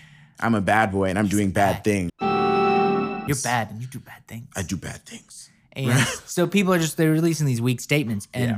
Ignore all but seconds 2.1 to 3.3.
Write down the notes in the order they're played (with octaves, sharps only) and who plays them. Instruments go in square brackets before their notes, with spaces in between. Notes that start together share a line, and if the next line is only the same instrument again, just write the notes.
[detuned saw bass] D#1 [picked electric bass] F#3 G#3 A3 [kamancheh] F#4 E6 [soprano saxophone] G4